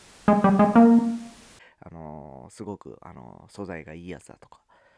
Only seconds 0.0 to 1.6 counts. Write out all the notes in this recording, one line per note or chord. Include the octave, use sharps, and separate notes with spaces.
G#3
G3
G#3
A#3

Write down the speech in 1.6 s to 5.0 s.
あのー、すごく、あのー、素材がいいやつだとか。